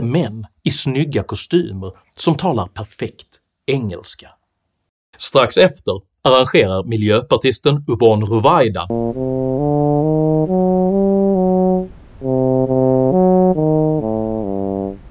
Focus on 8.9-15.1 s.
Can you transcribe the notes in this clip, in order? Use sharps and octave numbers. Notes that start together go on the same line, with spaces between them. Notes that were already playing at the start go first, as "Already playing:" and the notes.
Already playing: A#2
C3
D3
D#3
F#3
G3
F#3
C3
C3
F#3
D#3
A2
G2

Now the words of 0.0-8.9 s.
män i snygga kostymer som talar perfekt engelska. Strax efter arrangerar miljöpartisten Yvonne Ruwaida